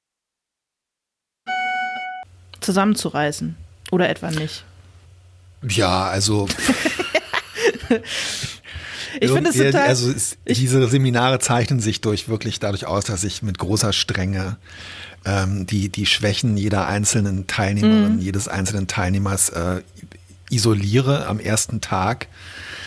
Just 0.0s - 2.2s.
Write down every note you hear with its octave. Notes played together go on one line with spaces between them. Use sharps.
F#5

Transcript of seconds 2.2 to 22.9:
zusammenzureißen. Oder etwa nicht? Ja, also. ich finde es total. Also es, diese Seminare zeichnen sich durch wirklich dadurch aus, dass ich mit großer Strenge ähm, die, die Schwächen jeder einzelnen Teilnehmerin, mm. jedes einzelnen Teilnehmers äh, isoliere am ersten Tag